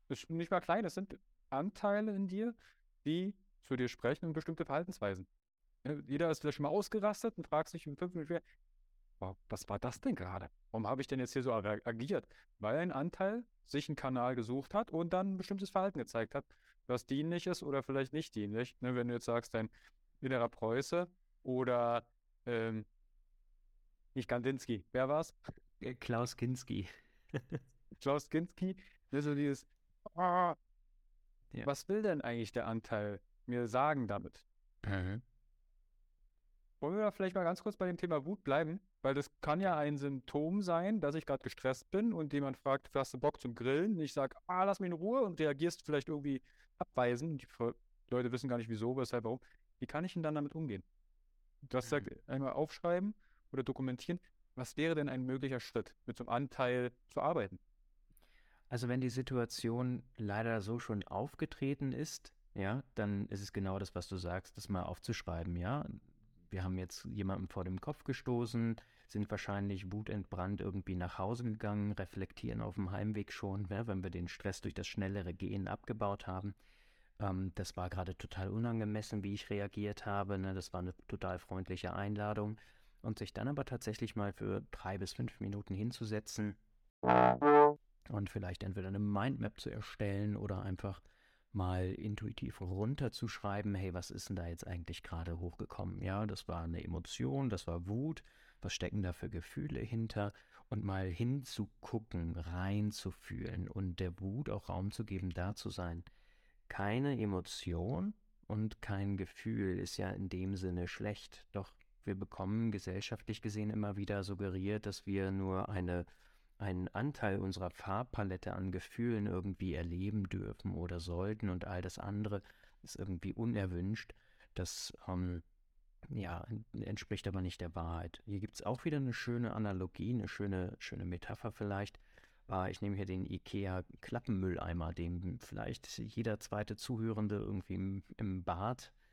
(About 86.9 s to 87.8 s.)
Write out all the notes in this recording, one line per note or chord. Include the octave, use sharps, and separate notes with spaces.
B1
D3